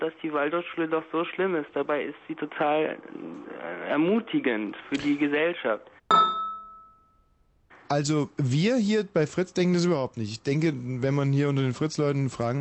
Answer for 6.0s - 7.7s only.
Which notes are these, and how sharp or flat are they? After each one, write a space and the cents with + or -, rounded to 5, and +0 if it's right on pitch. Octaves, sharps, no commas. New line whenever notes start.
E6 -20